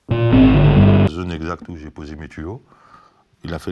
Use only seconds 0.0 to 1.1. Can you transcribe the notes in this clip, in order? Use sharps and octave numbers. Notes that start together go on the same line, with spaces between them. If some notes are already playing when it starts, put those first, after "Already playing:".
A#2
G#1 C4
D3
G2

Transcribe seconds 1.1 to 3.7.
zone exacte où j'ai posé mes tuyaux. Il a fait